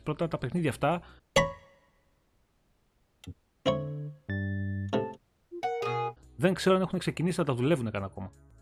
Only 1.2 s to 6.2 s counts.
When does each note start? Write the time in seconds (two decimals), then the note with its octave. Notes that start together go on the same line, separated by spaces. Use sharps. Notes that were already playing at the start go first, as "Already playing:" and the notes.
1.36 C#5 A#5 B5
3.66 D3 C4 E4 C#5
4.29 G2 G3 A6
4.93 A2 C3 A5
5.51 F4
5.63 A#4 F#5
5.82 B2 G#4